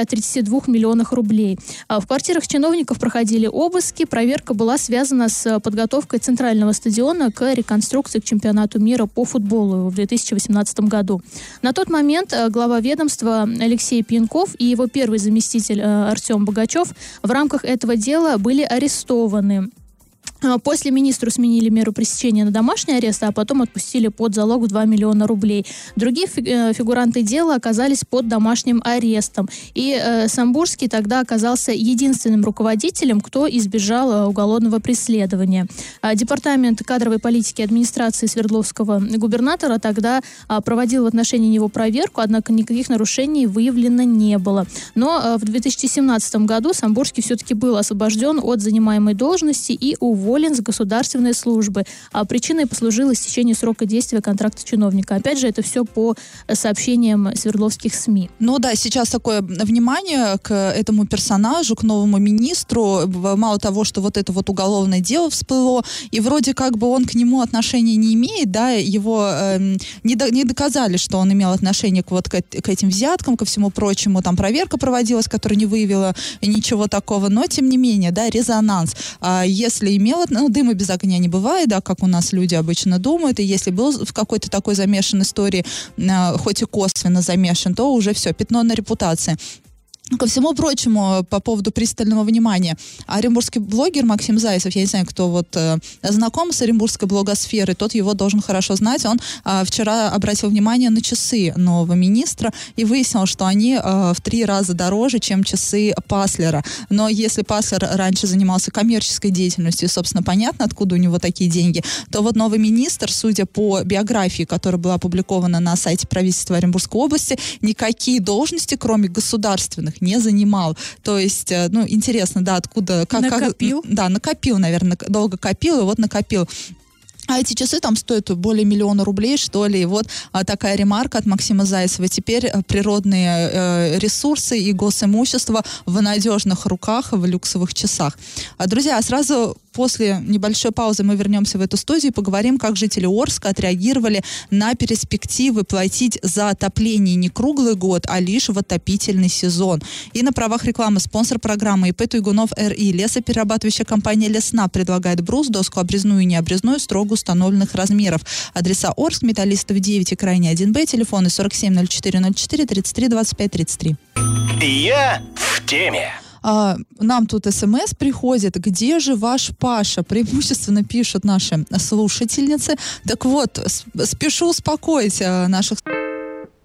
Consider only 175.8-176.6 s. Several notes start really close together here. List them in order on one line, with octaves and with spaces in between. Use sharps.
D#4 C5 A4